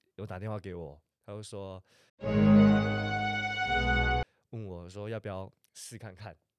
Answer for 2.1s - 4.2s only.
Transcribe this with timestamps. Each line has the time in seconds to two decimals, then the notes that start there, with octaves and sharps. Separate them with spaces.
2.22 G#1 G#2 D#3 G#3 C#5
2.59 F#5
2.94 F#5
3.66 B1 B2 G#3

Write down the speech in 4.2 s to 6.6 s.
问我说要不要试看看，